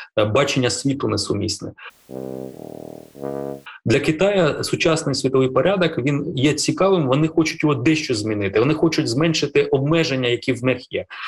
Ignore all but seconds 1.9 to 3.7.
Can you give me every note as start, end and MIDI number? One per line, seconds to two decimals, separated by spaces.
2.10 2.47 36
2.52 3.05 27
3.16 3.53 37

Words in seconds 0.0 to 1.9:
е, бачення світу несумісне